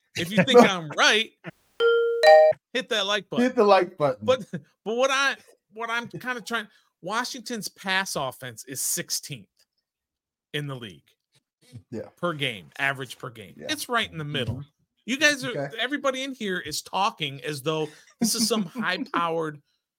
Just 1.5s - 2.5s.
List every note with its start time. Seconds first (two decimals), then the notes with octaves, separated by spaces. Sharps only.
1.80 A#4
2.23 D#5 G5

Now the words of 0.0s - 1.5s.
If you think I'm right,